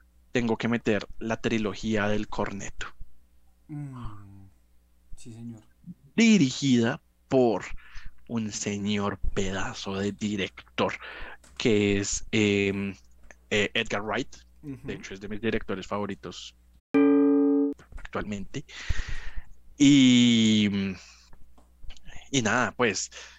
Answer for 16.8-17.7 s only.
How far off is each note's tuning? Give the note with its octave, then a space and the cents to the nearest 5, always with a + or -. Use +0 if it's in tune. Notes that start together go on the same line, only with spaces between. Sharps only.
C#4 +25 A4 +0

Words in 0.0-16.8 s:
Tengo que meter la trilogía del Corneto, Mm, sí, señor. dirigida por un señor pedazo de director que es em, eh, Edgar Wright. De hecho, es de mis directores favoritos